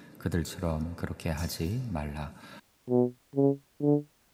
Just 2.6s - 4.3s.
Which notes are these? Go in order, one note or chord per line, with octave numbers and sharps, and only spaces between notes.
B2
C#3
D3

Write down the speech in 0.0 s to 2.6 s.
그들처럼 그렇게 하지 말라.